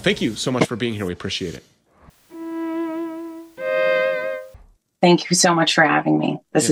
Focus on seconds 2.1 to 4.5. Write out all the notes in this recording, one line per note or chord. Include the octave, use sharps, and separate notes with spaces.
E4
C5 D#5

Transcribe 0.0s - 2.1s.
Thank you so much for being here. We appreciate it.